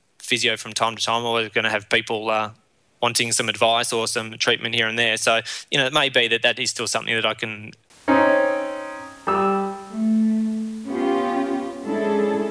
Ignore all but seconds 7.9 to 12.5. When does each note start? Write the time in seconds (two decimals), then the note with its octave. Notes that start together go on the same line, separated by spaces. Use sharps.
8.08 C4 C#4 D#4
9.27 G3 E6
9.91 A3
10.87 B3 C#4 F4 G4
11.83 G#3 C#4 D4 E4 G#4 A4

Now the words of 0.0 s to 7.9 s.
physio from time to time, I'm always going to have people uh, wanting some advice or some treatment here and there. So, you know, it may be that that is still something that I can